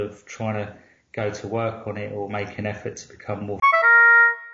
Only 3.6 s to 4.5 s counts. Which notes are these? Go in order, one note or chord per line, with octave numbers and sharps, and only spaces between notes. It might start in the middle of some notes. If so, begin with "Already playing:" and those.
C#6
E5
A#4